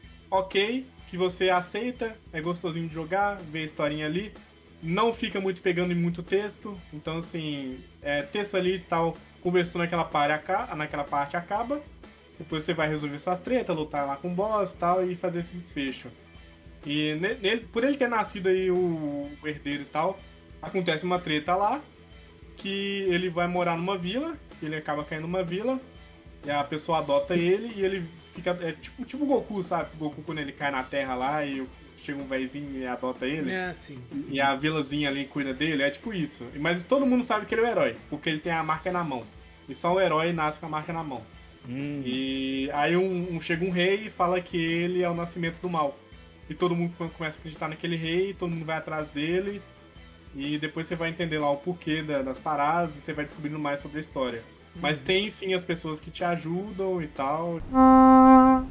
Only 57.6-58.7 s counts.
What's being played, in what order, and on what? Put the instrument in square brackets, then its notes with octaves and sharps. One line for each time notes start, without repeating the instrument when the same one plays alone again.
[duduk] C4